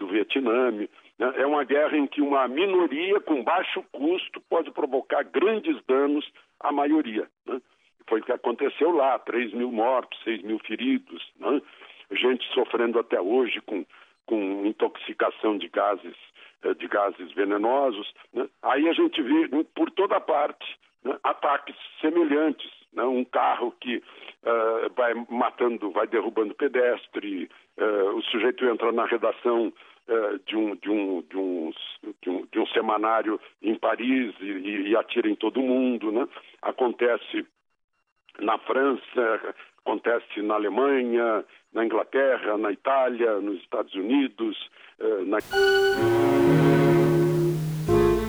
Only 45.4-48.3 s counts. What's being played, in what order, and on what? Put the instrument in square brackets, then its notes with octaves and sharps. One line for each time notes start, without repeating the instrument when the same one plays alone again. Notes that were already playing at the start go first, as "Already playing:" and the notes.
[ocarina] G4 [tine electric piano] G5 [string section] F#6
[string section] A#2 C#3 [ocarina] F4
[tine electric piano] D#3
[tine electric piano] G#1 F4 [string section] A3 [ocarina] G#4